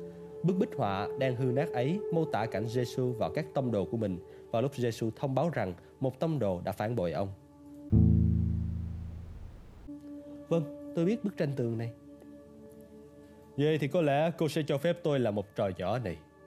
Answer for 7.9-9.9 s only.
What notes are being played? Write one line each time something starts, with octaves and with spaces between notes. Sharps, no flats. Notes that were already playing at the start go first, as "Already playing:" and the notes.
E2 A2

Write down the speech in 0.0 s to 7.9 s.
Bức bích họa đang hư nát ấy mô tả cảnh Giêsu vào các tông đồ của mình vào lúc Giêsu thông báo rằng một tông đồ đã phản bội ông.